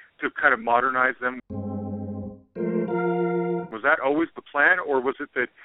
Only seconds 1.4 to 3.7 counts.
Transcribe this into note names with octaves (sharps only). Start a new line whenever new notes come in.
G2 G#3 C4
F3 G#3 A3 A#4 C5
F3 A#4 F5